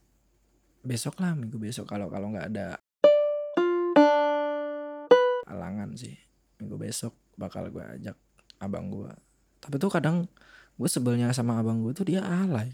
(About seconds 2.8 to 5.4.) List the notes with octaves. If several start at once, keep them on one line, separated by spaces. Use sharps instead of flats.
D5
F4
D4
B4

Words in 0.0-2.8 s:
besok lah minggu besok. Kalau kalau nggak ada